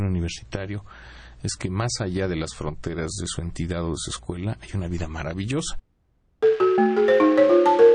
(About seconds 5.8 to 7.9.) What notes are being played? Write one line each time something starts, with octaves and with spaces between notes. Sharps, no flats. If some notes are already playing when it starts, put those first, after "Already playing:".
A4
F#4
A3
G#4
C5
D#4
C#5
F4
A5
A#4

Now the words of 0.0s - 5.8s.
un universitario es que más allá de las fronteras de su entidad o de su escuela hay una vida maravillosa.